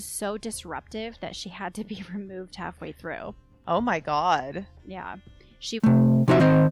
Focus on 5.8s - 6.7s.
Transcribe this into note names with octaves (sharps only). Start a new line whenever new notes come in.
C3 A3
C3 F3 D#4 F#4 G4 E5
D#3 C4 C5 D#5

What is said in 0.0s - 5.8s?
so disruptive that she had to be removed halfway through. Oh my god. Yeah. She